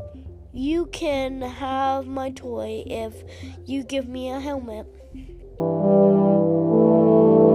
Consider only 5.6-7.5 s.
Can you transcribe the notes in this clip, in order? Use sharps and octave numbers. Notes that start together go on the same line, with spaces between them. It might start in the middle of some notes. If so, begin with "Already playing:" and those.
Already playing: G2 E3
G3
A3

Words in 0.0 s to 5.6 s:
You can have my toy if you give me a helmet.